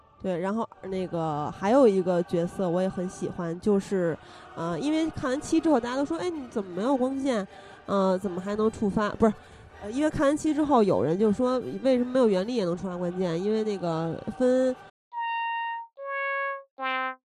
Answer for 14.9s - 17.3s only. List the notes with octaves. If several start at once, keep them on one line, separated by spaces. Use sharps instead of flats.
A#5
C#5
C4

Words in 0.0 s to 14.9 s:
对，然后那个还有一个角色我也很喜欢，就是呃，因为看完七之后，大家都说，哎，你怎么没有光剑？呃，怎么还能触发？不是，呃，因为看完七之后，有人就说，为什么没有原力也能触发光剑？因为那个分